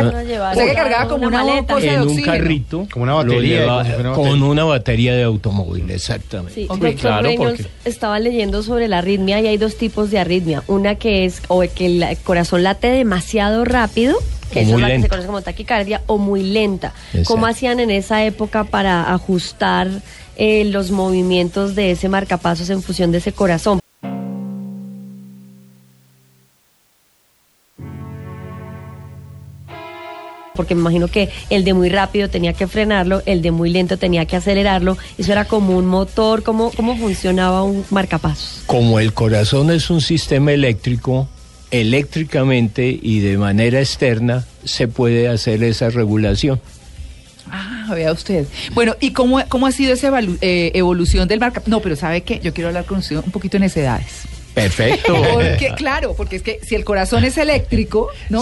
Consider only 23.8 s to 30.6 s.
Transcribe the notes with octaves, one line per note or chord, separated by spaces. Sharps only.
C3 G3 C4 A#4 C#5 F5
F2 G#2 C#3 F#3 A3
E4 F4 G#4